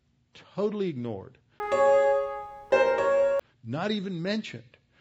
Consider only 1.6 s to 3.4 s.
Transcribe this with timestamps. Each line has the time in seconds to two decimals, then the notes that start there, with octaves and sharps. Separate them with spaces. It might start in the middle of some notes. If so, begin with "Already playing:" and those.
Already playing: G#4
1.72 C#5
2.72 A#4 C5
2.98 C#5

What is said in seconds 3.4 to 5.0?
Not even mentioned.